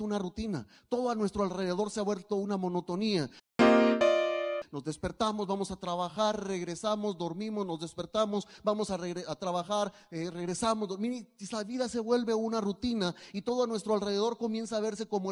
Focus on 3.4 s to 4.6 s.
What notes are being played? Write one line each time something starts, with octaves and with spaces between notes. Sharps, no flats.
A#3 C4 F4 G4 D#5
F4 D5 D#5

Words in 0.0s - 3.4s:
una rutina, todo a nuestro alrededor se ha vuelto una monotonía.